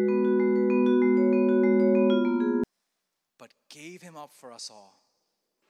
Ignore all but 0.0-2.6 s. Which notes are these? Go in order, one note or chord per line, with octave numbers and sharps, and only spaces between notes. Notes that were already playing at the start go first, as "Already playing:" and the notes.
Already playing: G#3 F#4 B4
B3
F#4
G#3
B4
B3
F#4
G#3
C#5
B3
F#4
G#3
C#5
B3
F4
A#3
G#4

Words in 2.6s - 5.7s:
but gave him up for us all,